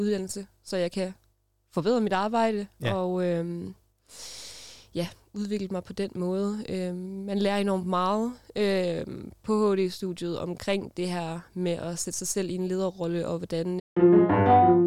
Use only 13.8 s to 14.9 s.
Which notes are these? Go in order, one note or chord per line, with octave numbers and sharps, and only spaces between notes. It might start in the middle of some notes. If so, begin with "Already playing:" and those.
F3
G#3
G2
B3
F3